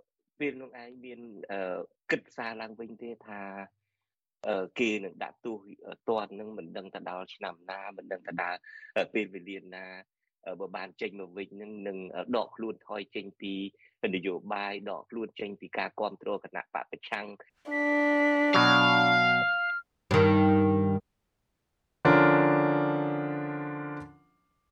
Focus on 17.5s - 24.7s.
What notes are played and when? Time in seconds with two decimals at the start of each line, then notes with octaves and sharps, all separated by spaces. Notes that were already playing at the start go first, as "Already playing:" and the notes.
17.71 D4 B6
18.54 B2 F#3 F5 F6
20.11 G2 D#3
22.05 D3 F3 C#4 D4 F4 A#4